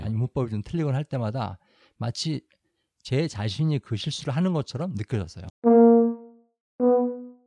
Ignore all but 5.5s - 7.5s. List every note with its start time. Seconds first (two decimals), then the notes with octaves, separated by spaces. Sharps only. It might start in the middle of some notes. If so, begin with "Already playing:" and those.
5.65 A#3
6.80 B3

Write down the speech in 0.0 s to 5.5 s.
아니면 문법이 좀 틀리거나 할 때마다 마치 제 자신이 그 실수를 하는 것처럼 느껴졌어요.